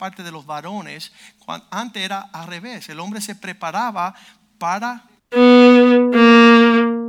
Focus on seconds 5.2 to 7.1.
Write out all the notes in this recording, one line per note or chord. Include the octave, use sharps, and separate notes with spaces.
B3
A#3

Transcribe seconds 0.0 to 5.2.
parte de los varones, antes era al revés. El hombre se preparaba para